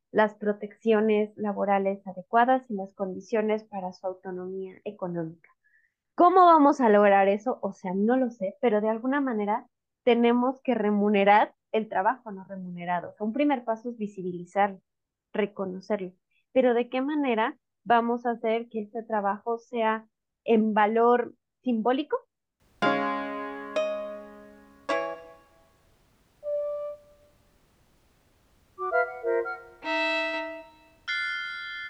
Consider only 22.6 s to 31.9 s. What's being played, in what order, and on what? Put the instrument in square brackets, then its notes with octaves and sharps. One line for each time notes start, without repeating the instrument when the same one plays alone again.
[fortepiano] G#3 C#4 [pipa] F5
[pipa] D#5
E3 E4 C#5
[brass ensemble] D5
[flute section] F#4 D6
B4 E5 F5 F6
F#5
F4 A#4 C5 E5
F#5 F6
[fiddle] D#4 E5
[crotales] F6 F#6 A6 C7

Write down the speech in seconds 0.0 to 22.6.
las protecciones laborales adecuadas y las condiciones para su autonomía económica. ¿Cómo vamos a lograr eso? O sea, no lo sé, pero de alguna manera tenemos que remunerar el trabajo no remunerado. Un primer paso es visibilizarlo, reconocerlo. Pero ¿de qué manera vamos a hacer que este trabajo sea en valor simbólico,